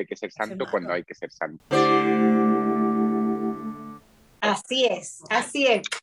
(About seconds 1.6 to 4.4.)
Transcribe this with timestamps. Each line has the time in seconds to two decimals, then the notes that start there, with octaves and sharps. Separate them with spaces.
1.71 D3 A3 E4 G4 C5 D5 F#5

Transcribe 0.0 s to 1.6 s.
hay que ser santo cuando hay que ser santo.